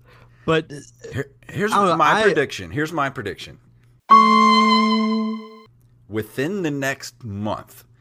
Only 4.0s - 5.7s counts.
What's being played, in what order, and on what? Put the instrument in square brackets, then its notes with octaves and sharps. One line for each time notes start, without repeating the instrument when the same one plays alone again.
[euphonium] A3 [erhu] C6 [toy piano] C#6